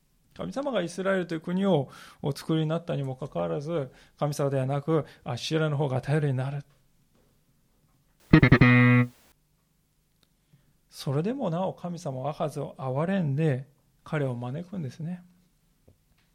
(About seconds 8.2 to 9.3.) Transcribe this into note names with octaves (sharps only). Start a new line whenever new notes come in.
D#3
B2
A#2
B2